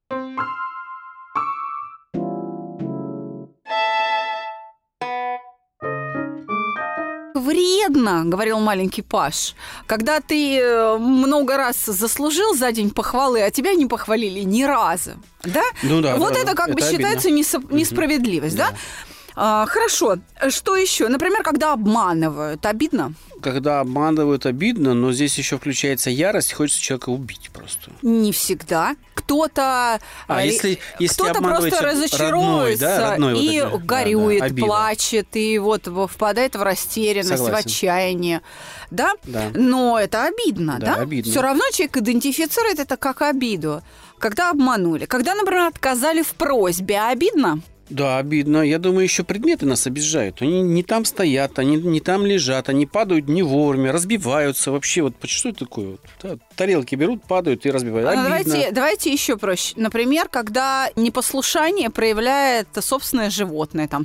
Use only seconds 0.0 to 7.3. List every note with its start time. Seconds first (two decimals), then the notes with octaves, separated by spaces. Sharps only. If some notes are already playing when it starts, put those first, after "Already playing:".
0.11 C4
0.37 C6 E6 F6
1.36 C#6 D6 E6
2.14 E3 G3 B3 C#4 E4 F4
2.79 C#3 F#3 A3 E4
3.67 E5 A5
5.01 B3
5.82 C#3 A4 C5 D#5
6.15 C#4 D#4
6.49 G#3 A3 D6
6.76 D#5 F5 A5 G6
6.97 D#4 E5